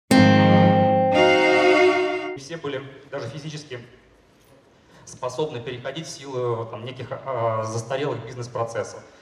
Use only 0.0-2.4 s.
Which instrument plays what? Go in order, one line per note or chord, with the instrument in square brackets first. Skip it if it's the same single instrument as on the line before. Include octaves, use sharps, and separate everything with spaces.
[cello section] G#2 D#3 F3 [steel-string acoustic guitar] C4
[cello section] D#4 F#4 F5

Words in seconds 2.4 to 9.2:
все были даже физически способны переходить в силу там, неких э, застарелых бизнес-процессов.